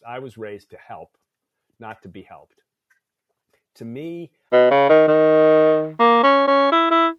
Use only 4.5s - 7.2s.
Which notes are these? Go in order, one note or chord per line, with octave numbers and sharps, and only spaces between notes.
B2
C#3
D#3
D#3
A#3
C#4
C#4
E4
E4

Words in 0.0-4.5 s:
I was raised to help, not to be helped. To me,